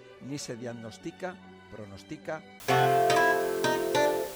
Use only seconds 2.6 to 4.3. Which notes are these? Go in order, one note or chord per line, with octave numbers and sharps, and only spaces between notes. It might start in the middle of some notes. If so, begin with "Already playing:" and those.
C3 F3 A3 F#4
D#4
E4
D#4
D4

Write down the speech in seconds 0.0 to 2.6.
ni se diagnostica, pronostica